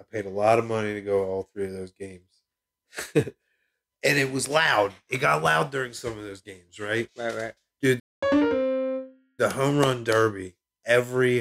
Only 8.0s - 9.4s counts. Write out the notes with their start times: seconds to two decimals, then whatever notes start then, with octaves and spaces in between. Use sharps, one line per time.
8.22 C#5
8.32 D4
8.41 A#4
8.51 C4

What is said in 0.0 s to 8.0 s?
paid a lot of money to go all three of those games. and it was loud. It got loud during some of those games, right? Right, right. Dude,